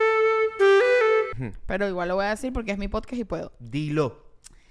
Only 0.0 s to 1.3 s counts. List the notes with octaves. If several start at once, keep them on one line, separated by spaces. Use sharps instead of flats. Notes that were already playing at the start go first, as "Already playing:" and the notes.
Already playing: A4
G4
B4
A4